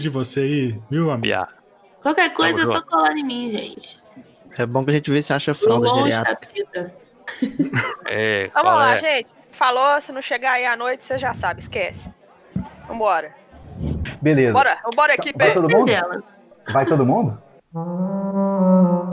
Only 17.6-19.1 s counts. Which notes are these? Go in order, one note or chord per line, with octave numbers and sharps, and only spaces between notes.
E3
F3
F#3
G3
G3
F#3
F3